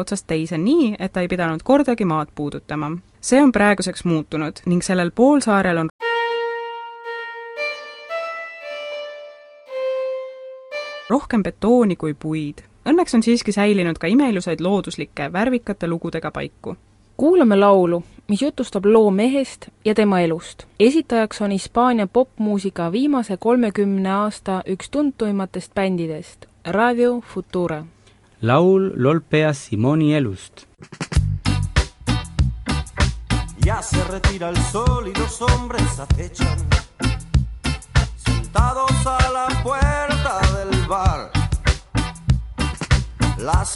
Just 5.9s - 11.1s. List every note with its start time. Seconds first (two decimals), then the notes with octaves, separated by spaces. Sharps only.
6.01 A#4
7.05 A#4
7.57 D5
8.10 E5
8.63 D5
9.68 C5
10.72 D5